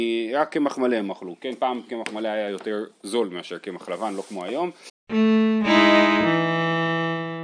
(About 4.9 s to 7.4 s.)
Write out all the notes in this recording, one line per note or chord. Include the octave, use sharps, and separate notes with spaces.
A3
G#3 D#4 E4
E3